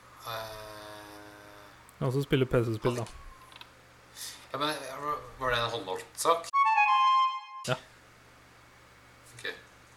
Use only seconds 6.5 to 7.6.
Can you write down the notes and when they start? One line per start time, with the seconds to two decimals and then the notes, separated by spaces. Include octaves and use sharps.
6.54 C#6
6.65 A5
6.76 G#5
6.87 C6